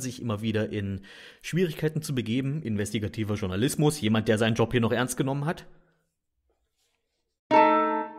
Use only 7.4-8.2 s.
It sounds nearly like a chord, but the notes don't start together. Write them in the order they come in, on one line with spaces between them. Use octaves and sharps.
D#4 A4 A3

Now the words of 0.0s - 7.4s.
sich immer wieder in Schwierigkeiten zu begeben. Investigativer Journalismus, jemand, der seinen Job hier noch ernst genommen hat.